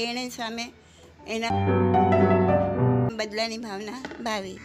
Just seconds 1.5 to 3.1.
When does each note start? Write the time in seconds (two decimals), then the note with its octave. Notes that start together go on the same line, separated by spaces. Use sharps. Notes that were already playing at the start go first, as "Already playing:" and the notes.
Already playing: G2 G5
1.67 F#3 B3
1.94 G2 F#5
2.12 E5
2.21 F#3 B3
2.30 E5
2.48 C#2 D5
2.75 B2 G3 B3